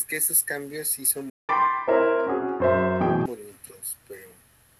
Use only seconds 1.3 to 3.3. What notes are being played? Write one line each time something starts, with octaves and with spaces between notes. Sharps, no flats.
G5 B5 C6 D6 A6
C4 E4 A#4 C#5 E5
C#4 F#4 G#4
F#2 C5 E5
A1 B2 G#4 G5